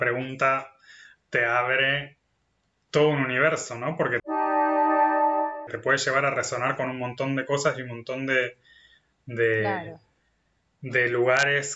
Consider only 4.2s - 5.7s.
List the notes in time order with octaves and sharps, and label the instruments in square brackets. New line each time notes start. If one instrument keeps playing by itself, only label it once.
[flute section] D#4 G4 D5 A5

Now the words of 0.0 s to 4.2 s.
pregunta te abre todo un universo, ¿no? Porque